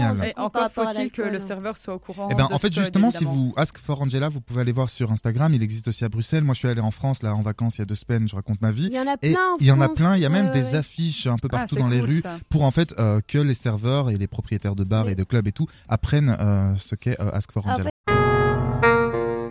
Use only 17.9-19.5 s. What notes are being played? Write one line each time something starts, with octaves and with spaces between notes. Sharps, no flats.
F#1 B2 G#4
A#3
A#2